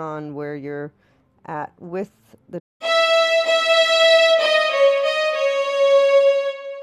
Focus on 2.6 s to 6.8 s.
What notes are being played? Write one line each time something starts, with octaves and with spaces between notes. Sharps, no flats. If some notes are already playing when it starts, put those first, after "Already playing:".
E5
E5
D#5
C#5
D#5
C#5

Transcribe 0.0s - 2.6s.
on where you're at with the